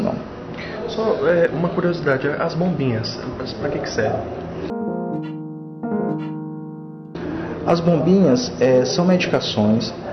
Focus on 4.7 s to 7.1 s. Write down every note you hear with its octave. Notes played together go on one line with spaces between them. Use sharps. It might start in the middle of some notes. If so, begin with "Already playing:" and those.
Already playing: G#3 A#3
G#3
F3
D#3
A#3
G#3
F3
D#3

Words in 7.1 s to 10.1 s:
As bombinhas é, são medicações